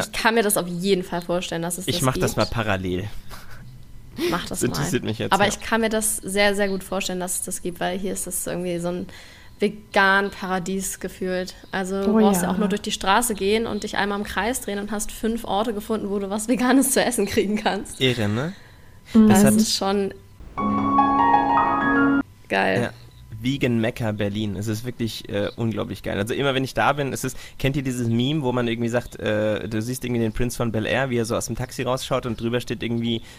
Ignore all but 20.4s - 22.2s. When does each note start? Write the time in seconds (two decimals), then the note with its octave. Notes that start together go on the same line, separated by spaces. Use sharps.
20.57 G#2 G#3 C#4 C#6
20.78 C#6
20.98 G#5
21.19 A#5
21.34 G#5
21.49 A#5
21.57 D#6
21.65 C#6
21.80 C#3 A#3 C#4 G#6
21.96 F6